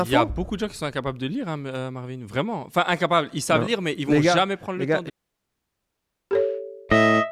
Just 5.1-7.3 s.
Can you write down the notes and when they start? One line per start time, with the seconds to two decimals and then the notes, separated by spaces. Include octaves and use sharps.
6.31 G4 A4 C#5
6.91 A2 D#5 E5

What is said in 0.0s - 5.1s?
Il y a l'info. beaucoup de gens qui sont incapables de lire, hein, euh, Marvin. Vraiment. Enfin, incapables. Ils savent Non. lire, mais ils vont gars, jamais prendre le gars, temps de.